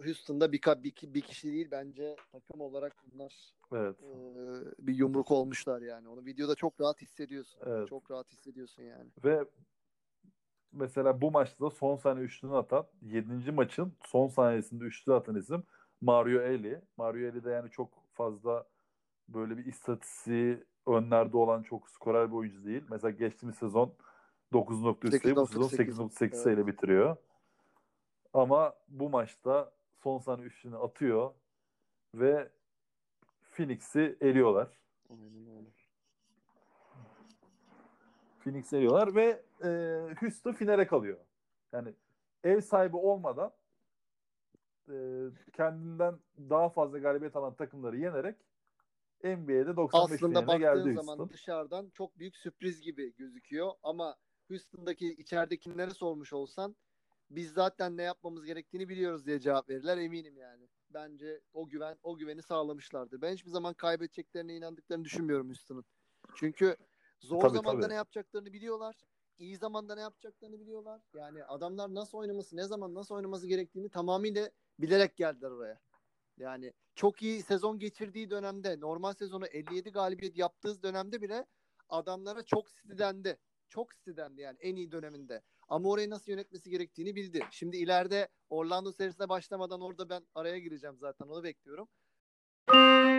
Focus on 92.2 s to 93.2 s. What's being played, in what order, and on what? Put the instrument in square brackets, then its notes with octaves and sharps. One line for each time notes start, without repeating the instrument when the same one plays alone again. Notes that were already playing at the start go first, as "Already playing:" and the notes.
[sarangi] C4 [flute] C5 [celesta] D#6 F7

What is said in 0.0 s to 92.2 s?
Houston'da bir, bir, bir kişi değil bence takım olarak bunlar Evet. e, bir yumruk olmuşlar yani. Onu videoda çok rahat hissediyorsun. Evet. Çok rahat hissediyorsun yani. Ve mesela bu maçta da son saniye üçlüğünü atan 7. maçın son saniyesinde üçlü atan isim Mario Eli. Mario Eli de yani çok fazla böyle bir istatistiği önlerde olan çok skorer bir oyuncu değil. Mesela geçtiğimiz sezon 9.3 sayı bu sezon 8.8 8.8 evet. sayıyla bitiriyor. Ama bu maçta son saniye üçlüğünü atıyor ve Phoenix'i eliyorlar. Phoenix'i eliyorlar ve e, Houston finale kalıyor. Yani ev sahibi olmadan e, kendinden daha fazla galibiyet alan takımları yenerek NBA'de 95 Aslında finaline geldi baktığın zaman dışarıdan çok büyük sürpriz gibi gözüküyor ama Houston'daki içeridekilere sormuş olsan biz zaten ne yapmamız gerektiğini biliyoruz diye cevap verirler eminim yani. Bence o güven o güveni sağlamışlardır. Ben hiçbir zaman kaybedeceklerine inandıklarını düşünmüyorum Houston'ın. Çünkü zor Tabii, zamanda tabii. ne yapacaklarını biliyorlar. İyi zamanda ne yapacaklarını biliyorlar. Yani adamlar nasıl oynaması, ne zaman nasıl oynaması gerektiğini tamamıyla bilerek geldiler oraya. Yani çok iyi sezon geçirdiği dönemde, normal sezonu 57 galibiyet yaptığı dönemde bile adamlara çok stidendi. Çok stidendi yani en iyi döneminde. Ama orayı nasıl yönetmesi gerektiğini bildi. Şimdi ileride Orlando serisine başlamadan orada ben araya gireceğim zaten onu bekliyorum.